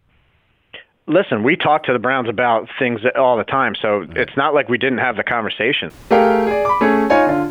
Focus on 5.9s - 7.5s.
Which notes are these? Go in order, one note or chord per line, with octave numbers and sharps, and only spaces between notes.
A3 G4 G#4 A#4 F5 G5
G#4 D5
B5 D6
A3 C#4 G#4 C#5
D#4 F4 C#5 G#5
D3 F4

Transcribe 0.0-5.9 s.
Listen, we talk to the Browns about things all the time, so it's not like we didn't have the conversation.